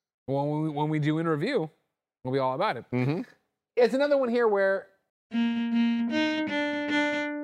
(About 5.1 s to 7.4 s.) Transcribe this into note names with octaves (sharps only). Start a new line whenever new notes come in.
A#3
A#3
D#4
D4
D4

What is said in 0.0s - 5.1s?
when we, when we do in review, we'll be all about it. Mm-hmm. It's another one here where,